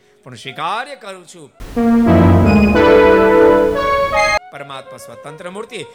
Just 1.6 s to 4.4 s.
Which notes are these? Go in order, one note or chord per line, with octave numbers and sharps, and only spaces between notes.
A#3
F#2 A#2 E3 F3 D#4 E4
D2 A#2 G#3 D#7
G3 D4 E4 A4 B4
C#5 C#6
D#5 G#5 C7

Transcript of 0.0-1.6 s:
પણ સ્વીકાર્ય કરું છું.